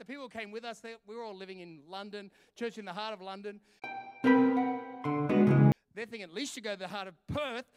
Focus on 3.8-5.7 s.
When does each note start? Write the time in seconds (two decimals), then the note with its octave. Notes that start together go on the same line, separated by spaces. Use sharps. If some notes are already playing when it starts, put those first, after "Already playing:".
3.84 G5
4.24 C4 A#4 B4 G5 B5
4.57 F#5
5.04 D3 C6
5.29 G#3 B3 D4 F#4
5.47 C#3 E3 G#3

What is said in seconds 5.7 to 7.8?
They're thinking at least you go to the heart of Perth.